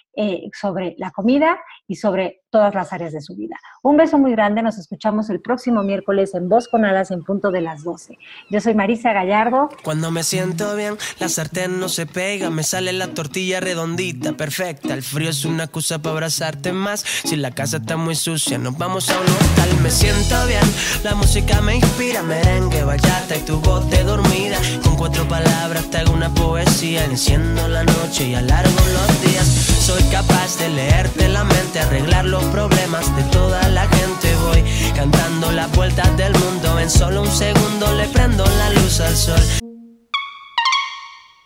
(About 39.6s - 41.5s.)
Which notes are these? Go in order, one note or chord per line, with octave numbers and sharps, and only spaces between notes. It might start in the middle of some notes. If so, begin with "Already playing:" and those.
Already playing: A#3
C#6
A#5
C6
C#6